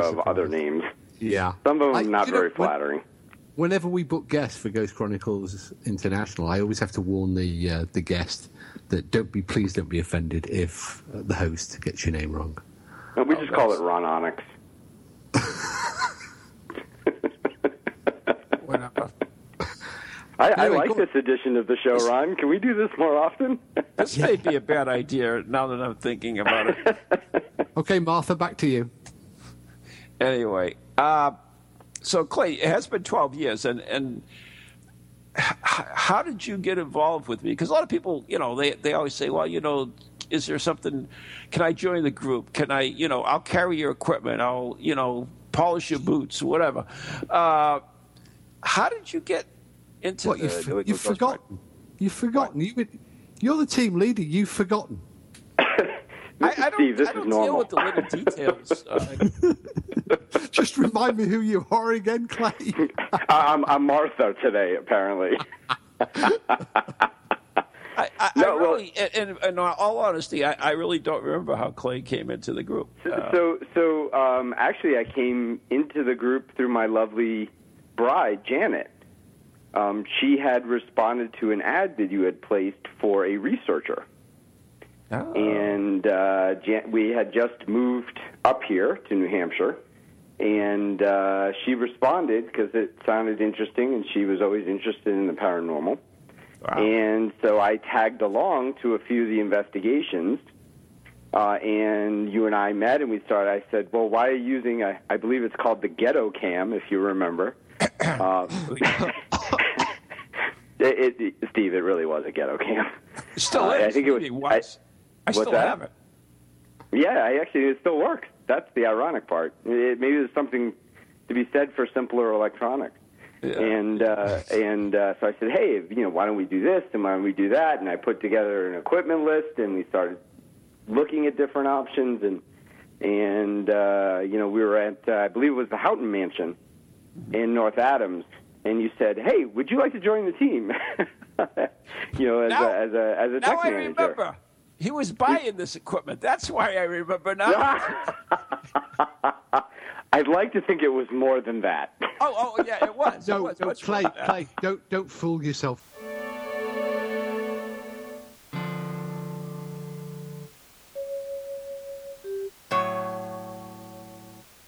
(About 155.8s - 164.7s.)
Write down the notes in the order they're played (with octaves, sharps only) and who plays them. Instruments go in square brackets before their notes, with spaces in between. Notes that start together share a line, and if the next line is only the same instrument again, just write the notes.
[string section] A3 B3 A4 C#5 D5
[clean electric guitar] D3 F3 D4
[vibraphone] C#5
G4
[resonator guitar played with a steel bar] A2 F#3 C#5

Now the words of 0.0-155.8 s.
of other names. Yeah. Some of them I- not you know, very when- flattering. Whenever we book guests for Ghost Chronicles International, I always have to warn the uh, the guest that don't be please don't be offended if uh, the host gets your name wrong. No, we Oh, just call it Ron Onyx. Whatever. I, I Anyway, like go- this edition of the show, Ron. Can we do this more often? This may be a bad idea now that I'm thinking about it. Okay, Martha, back to you. anyway, uh, so Clay, it has been 12 years, and and how did you get involved with me? Because a lot of people, you know, they they always say, well, you know, is there something? Can I join the group? Can I, you know, I'll carry your equipment. I'll, you know, polish your boots, whatever. Uh, how did you get into What the you've, you've forgotten? You've forgotten. You you're the team leader. You've forgotten. I, I don't, Steve, this I is don't deal normal. with the little details. Uh, Just remind me who you are again, Clay. I'm, I'm Martha today, apparently. I, I, I No, well- really, and, and in all honesty, I, I really don't remember how Clay came into the group. Uh, So, so um, actually, I came into the group through my lovely bride, Janet, um, she had responded to an ad that you had placed for a researcher. Oh. And uh, Jan- we had just moved up here to New Hampshire. And uh, she responded because it sounded interesting, and she was always interested in the paranormal. Wow. And so I tagged along to a few of the investigations. Uh, and you and I met, and we started. I said, "Well, why are you using? A, I believe it's called the Ghetto Cam, if you remember." uh, it, it, Steve, it really was a Ghetto Cam. Still Uh, is. I think it was- was. I, what's still that? have it. Yeah, I actually it still works. That's the ironic part. It, maybe there's something to be said for simpler electronics. Yeah. And uh, and uh, so I said, hey, you know, why don't we do this and why don't we do that? And I put together an equipment list, and we started looking at different options. And and uh, you know, we were at uh, I believe it was the Houghton Mansion in North Adams, and you said, hey, would you like to join the team? you know, as Now- a as a as a Now tech I manager. remember. He was buying this equipment. That's why I remember now. I'd like to think it was more than that. oh, oh, yeah, it was. it No, was no, Clay, more than that. Clay, don't don't fool yourself